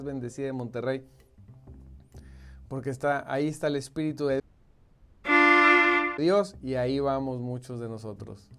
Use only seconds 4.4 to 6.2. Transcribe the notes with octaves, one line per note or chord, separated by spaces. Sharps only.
D4 F4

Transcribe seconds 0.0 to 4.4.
bendecida de Monterrey. Porque está, ahí está el Espíritu de